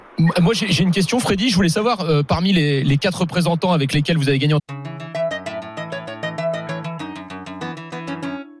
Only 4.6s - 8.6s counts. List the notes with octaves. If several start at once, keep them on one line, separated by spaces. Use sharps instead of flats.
C#3
E3
E3
E3 E5
F#2 D#5
A2 E5
A2
E3 D#5
A2 C#5
A2 C#5
E3 D#5
E3 E5
A2 D#5
E3 C#5
E3
F#2 D#4
F#2
F#2
F#2
E3 B3
E3
E3 B3
F#2 C#4
F#2 C#4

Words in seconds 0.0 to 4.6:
moi, j'ai une question, Freddy. Je voulais savoir, euh, parmi les, les quatre représentants avec lesquels vous avez gagné en